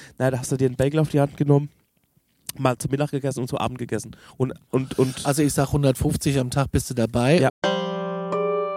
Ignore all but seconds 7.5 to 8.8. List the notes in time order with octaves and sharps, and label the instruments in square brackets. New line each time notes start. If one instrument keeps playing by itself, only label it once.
[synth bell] F3 C5 C6 [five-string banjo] G3
[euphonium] G#4 [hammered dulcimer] D5